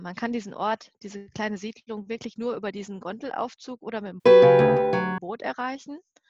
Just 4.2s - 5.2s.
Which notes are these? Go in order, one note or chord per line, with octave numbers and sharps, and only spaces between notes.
F#3 G4 B4
C#3
D2
D2
F#3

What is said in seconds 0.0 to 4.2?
Man kann diesen Ort, diese kleine Siedlung wirklich nur über diesen Gondelaufzug oder mit dem